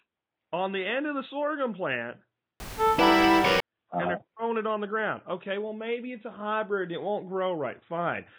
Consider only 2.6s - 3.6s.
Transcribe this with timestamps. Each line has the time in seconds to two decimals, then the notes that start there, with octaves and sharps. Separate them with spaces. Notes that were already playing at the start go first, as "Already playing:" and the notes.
2.79 A4
2.99 G3 E4 B4 F#5 A#5
3.45 A#4 C#5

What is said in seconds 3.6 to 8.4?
and they're uh-huh. throwing it on the ground. Okay, well maybe it's a hybrid, it won't grow right. Fine.